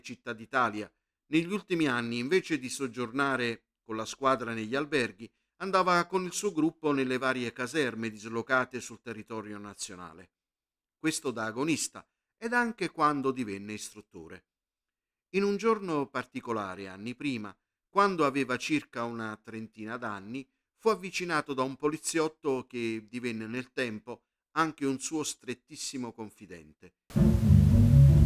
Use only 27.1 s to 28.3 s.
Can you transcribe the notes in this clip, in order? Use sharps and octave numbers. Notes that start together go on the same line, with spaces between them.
D1 B1 F3 A3
A2
D2 G2 G#3
G1 G#2 A#3
C#2
G#1 D2 A2 E3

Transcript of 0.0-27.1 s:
città d'Italia. Negli ultimi anni, invece di soggiornare con la squadra negli alberghi, andava con il suo gruppo nelle varie caserme dislocate sul territorio nazionale. Questo da agonista ed anche quando divenne istruttore. In un giorno particolare, anni prima, quando aveva circa una trentina d'anni, fu avvicinato da un poliziotto che divenne nel tempo anche un suo strettissimo confidente,